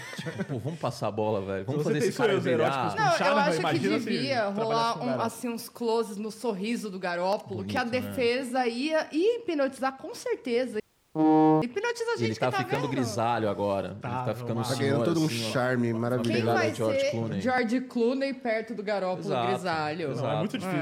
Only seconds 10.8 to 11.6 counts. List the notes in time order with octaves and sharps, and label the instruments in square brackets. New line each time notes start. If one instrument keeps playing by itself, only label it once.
[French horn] D#3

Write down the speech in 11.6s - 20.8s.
Hipnotiza a gente ele tá que tá ficando vendo. grisalho agora. Tá, ele tá ficando um tá Tá senhor, ganhando todo um assim, charme Quem maravilhoso. Obrigado, vai George ser Clooney. George Clooney perto do Garópolo Exato, grisalho? Não, é muito difícil.